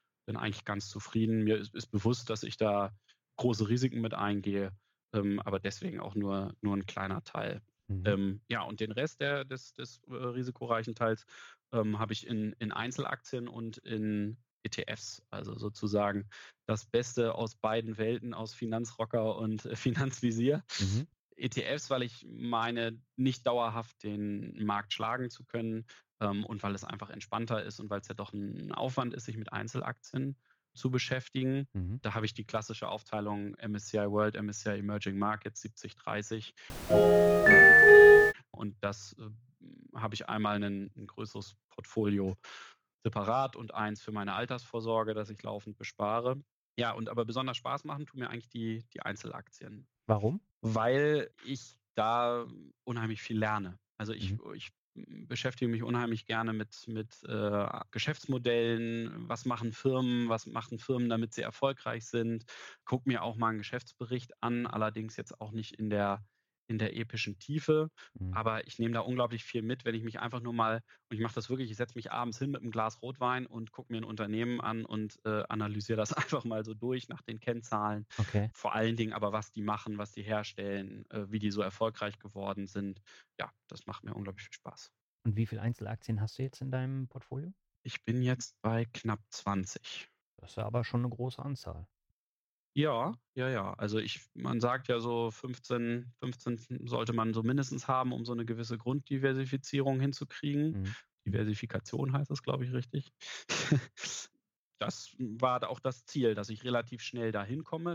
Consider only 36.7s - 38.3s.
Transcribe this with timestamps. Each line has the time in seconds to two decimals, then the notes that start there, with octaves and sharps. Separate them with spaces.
36.90 F3 G#4 D#5
37.46 D#3 A#3 G4 A6 C#7
37.83 G#4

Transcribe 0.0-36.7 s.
bin eigentlich ganz zufrieden. Mir ist, ist bewusst, dass ich da große Risiken mit eingehe, ähm, aber deswegen auch nur, nur ein kleiner Teil. Mhm. Ähm, ja, und den Rest der, des, des äh, risikoreichen Teils ähm, habe ich in, in Einzelaktien und in ETFs, also sozusagen das Beste aus beiden Welten, aus Finanzrocker und äh, Finanzvisier. Mhm. ETFs, weil ich meine, nicht dauerhaft den Markt schlagen zu können ähm, und weil es einfach entspannter ist und weil es ja doch ein Aufwand ist, sich mit Einzelaktien zu beschäftigen. Mhm. Da habe ich die klassische Aufteilung MSCI World, MSCI Emerging Markets 70-30